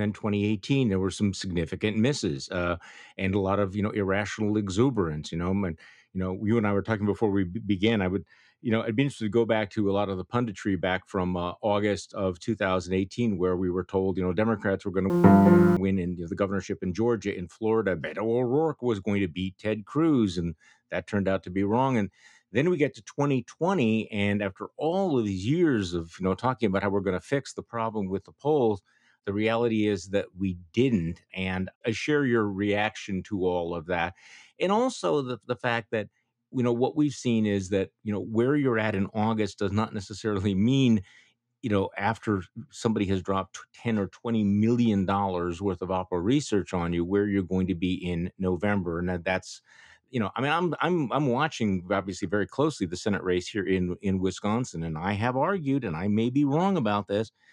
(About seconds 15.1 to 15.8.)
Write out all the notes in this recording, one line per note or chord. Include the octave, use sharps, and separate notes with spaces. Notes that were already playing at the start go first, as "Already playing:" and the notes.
Already playing: F3
G2
F3